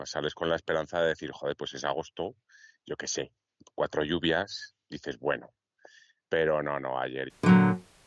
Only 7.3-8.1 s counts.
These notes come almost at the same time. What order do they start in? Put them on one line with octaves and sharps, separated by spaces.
D3 F#3 A#2